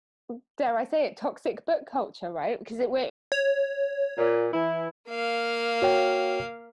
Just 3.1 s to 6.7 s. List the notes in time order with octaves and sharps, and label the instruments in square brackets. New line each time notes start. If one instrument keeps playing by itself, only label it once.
[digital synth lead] C#5
[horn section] A#2
E3 E4
[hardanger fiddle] A#3 F5
[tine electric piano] F#4 C#5 G5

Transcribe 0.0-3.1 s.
dare i say it toxic book culture right because it,